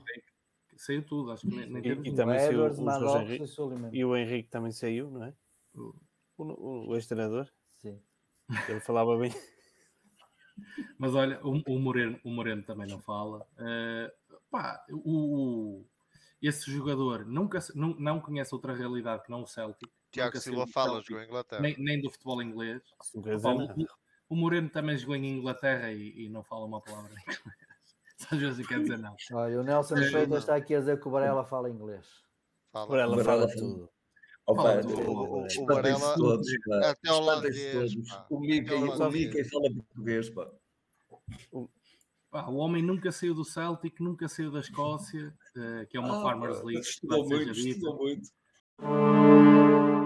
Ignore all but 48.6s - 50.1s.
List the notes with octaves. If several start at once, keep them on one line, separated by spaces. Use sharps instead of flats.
D3 G#3 D4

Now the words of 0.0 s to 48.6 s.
É, saiu tudo, acho que nem, nem e, e também saiu o, o Henrique, e o Henrique também saiu, não é? O, o, o ex-treinador. Sim. Ele falava bem. Mas olha, o, o, Moreno, o Moreno também não fala. Uh, pá, o, esse jogador nunca não, não conhece outra realidade que não o Celtic. Tiago Silva fala, jogou em Inglaterra. Nem, nem, do futebol inglês. O, o, Moreno também jogou em Inglaterra e, e não fala uma palavra em inglês. Às vezes quer dizer não. Olha, o Nelson é, Freitas está aqui a dizer que o Varela fala inglês. Fala. Varela fala tudo. Opa, o, o, o Varela, todos, até o holandês. O Mickey fala português, pá. O, o homem nunca saiu do Celtic, nunca saiu da Escócia, uh, que é uma ah, Farmers League. Estudou muito, estudou muito.